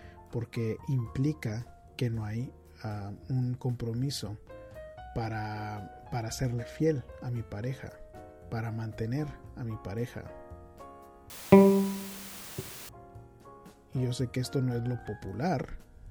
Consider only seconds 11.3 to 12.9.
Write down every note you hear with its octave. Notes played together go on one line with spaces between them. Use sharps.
G3